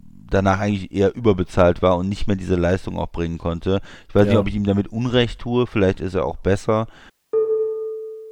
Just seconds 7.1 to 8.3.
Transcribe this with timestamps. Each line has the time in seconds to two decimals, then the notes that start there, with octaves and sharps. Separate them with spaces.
7.33 A4